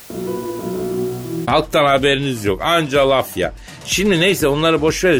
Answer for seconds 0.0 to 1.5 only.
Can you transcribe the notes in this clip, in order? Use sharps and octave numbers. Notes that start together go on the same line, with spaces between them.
B1
A#2 B4
A#2
B1
B1
B2
B2
E3